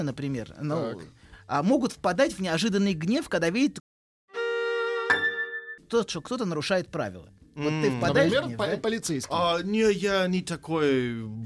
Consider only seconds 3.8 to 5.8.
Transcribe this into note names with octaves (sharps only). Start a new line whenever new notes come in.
G4 A#4
A6